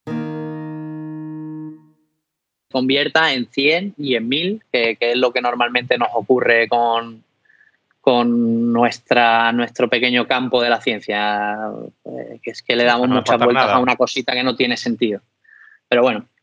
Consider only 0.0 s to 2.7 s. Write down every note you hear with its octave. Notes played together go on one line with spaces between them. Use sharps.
D#3 A#3